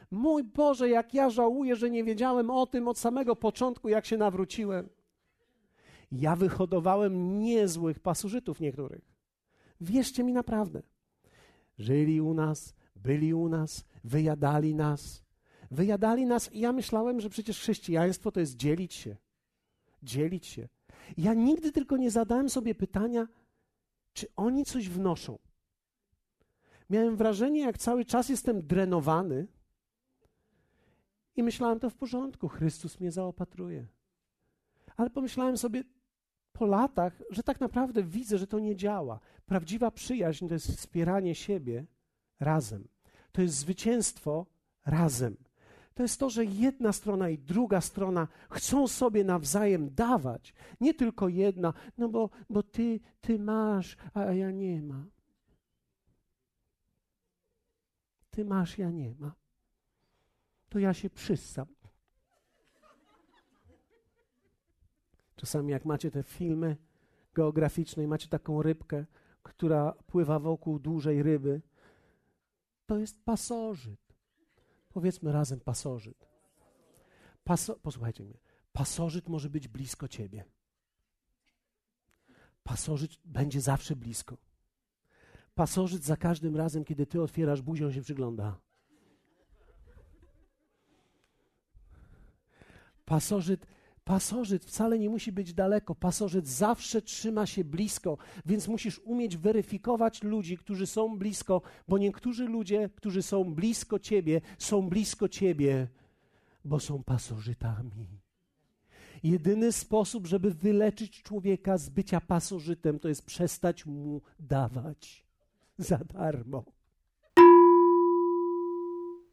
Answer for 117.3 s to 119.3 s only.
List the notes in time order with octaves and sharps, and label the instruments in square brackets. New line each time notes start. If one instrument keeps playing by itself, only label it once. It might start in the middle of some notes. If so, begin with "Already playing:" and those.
[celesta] F4 B5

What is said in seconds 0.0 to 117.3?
Mój Boże, jak ja żałuję, że nie wiedziałem o tym od samego początku, jak się nawróciłem. Ja wyhodowałem niezłych pasożytów niektórych. Wierzcie mi naprawdę. Żyli u nas, byli u nas, wyjadali nas. Wyjadali nas i ja myślałem, że przecież chrześcijaństwo to jest dzielić się. Dzielić się. Ja nigdy tylko nie zadałem sobie pytania, czy oni coś wnoszą. Miałem wrażenie, jak cały czas jestem drenowany i myślałem, to w porządku, Chrystus mnie zaopatruje. Ale pomyślałem sobie po latach, że tak naprawdę widzę, że to nie działa. Prawdziwa przyjaźń to jest wspieranie siebie razem. To jest zwycięstwo razem. To jest to, że jedna strona i druga strona chcą sobie nawzajem dawać. Nie tylko jedna, no bo, bo ty, ty masz, a ja nie mam. Ty masz, ja nie ma. To ja się przyssam. Czasami jak macie te filmy geograficzne i macie taką rybkę, która pływa wokół dużej ryby, to jest pasożyt. Powiedzmy razem pasożyt. Paso, posłuchajcie mnie. Pasożyt może być blisko ciebie. Pasożyt będzie zawsze blisko. Pasożyt za każdym razem, kiedy ty otwierasz buzią, się przygląda. Pasożyt, pasożyt wcale nie musi być daleko. Pasożyt zawsze trzyma się blisko, więc musisz umieć weryfikować ludzi, którzy są blisko, bo niektórzy ludzie, którzy są blisko ciebie, są blisko ciebie, bo są pasożytami. Jedyny sposób, żeby wyleczyć człowieka z bycia pasożytem, to jest przestać mu dawać za darmo.